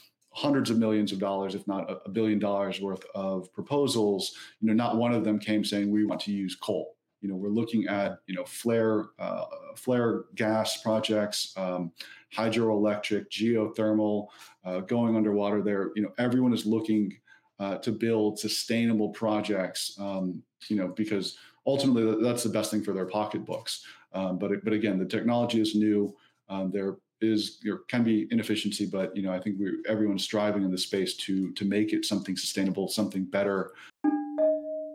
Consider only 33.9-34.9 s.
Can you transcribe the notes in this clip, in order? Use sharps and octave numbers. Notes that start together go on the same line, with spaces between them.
D4
D#5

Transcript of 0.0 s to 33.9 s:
hundreds of millions of dollars, if not a billion dollars worth of proposals, you know, not one of them came saying we want to use coal you know, we're looking at you know flare uh, flare gas projects, um, hydroelectric, geothermal, uh, going underwater. There, you know, everyone is looking uh, to build sustainable projects. Um, you know, because ultimately that's the best thing for their pocketbooks. Um, but but again, the technology is new. Um, there is there can be inefficiency, but you know I think we everyone's striving in the space to to make it something sustainable, something better,